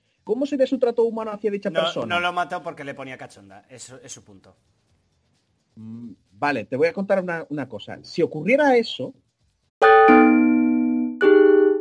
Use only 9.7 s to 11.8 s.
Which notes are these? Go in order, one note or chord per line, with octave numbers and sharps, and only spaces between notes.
A4 C#5 G5 D#6 F#6 A6
B3 D#4 D7
D#4 G4 G#4 F#6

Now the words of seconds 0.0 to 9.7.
¿cómo sería su trato humano hacia dicha No, persona? no lo mató porque le ponía cachonda. Eso es su punto. Mm, Vale, te voy a contar una, una cosa. Si ocurriera eso,